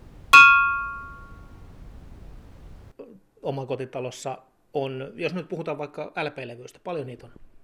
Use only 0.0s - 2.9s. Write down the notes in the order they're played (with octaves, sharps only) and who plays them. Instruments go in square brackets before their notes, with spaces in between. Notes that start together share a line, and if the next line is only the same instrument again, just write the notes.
[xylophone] C#6 F6 D#7 E7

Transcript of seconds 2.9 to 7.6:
omakotitalossa on, jos nyt puhutaan vaikka LP-levyistä, paljon niitä on?